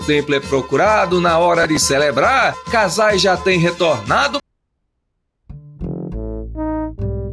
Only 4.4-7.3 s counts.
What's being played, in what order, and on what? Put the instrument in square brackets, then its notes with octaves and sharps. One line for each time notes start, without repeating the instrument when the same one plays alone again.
[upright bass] D3
[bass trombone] F1 [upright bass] D3 F3
[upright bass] A1 [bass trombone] A2
[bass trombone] D#4
[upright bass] B1 G#2 [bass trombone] G3